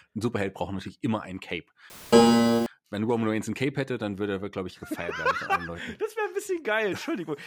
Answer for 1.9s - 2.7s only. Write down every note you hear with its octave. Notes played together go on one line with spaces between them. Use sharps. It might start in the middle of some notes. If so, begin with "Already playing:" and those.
A#2